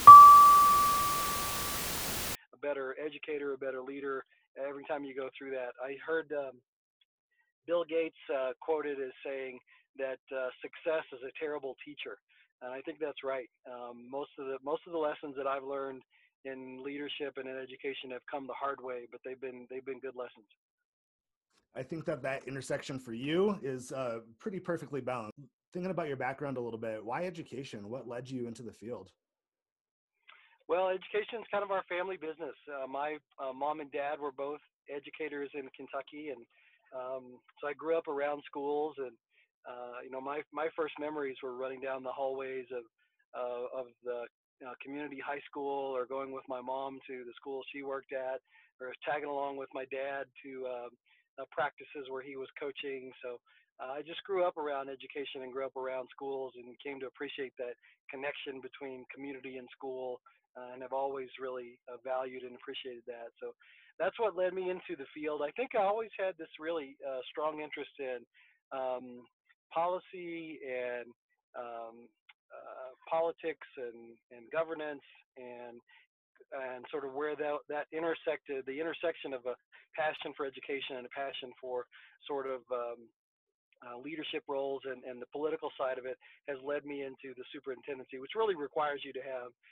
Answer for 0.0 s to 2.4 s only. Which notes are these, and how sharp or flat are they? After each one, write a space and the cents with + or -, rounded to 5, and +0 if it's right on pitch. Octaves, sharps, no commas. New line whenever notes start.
D6 -25